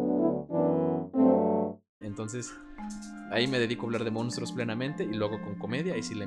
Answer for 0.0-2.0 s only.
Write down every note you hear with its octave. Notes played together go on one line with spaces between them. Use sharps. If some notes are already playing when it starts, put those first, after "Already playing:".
Already playing: D2 D3 F#3 B3
E4
F#2 E3 B3 D4
G2 F#3 A3 C4